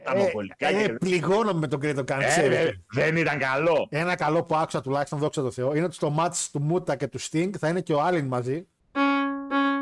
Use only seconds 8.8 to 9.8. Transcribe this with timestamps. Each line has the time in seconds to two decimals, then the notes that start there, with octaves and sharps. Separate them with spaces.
8.96 C#4
9.51 C#4